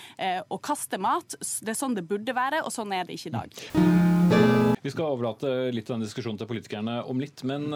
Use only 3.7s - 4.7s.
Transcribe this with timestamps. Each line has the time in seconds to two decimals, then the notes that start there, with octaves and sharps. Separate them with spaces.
3.75 F3 G#3 D#4
4.30 B2 A3 G#4 D5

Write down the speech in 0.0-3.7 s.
å kaste mat. Det er sånn det burde være, og sånn er det ikke i dag.